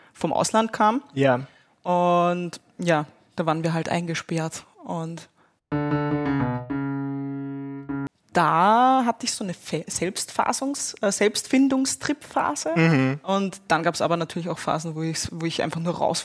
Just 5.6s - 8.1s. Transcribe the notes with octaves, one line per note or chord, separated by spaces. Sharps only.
D3
D3
D3
C#3
B2
C#3
C#3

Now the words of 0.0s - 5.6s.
vom Ausland kam. Ja. Und ja, da waren wir halt eingesperrt. Und